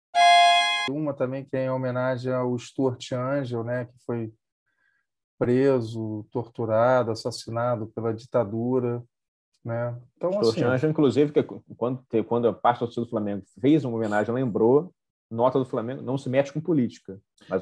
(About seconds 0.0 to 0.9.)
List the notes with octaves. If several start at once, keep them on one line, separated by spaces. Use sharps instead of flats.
F5 G#5 C6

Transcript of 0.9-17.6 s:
uma também que é em homenagem ao Stuart Angel, né? Que foi preso, torturado, assassinado pela ditadura. Né? Então, assim, Anjo, inclusive, que quando, quando a parte do Flamengo fez uma homenagem, lembrou, nota do Flamengo, não se mete com política, mas